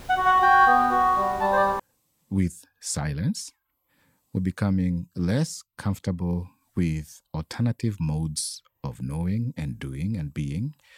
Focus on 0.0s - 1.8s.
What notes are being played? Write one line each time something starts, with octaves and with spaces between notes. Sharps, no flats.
F#5
F#4
F#5
F#4 G5
B3
F#4
G3
G3 A5
C5
D5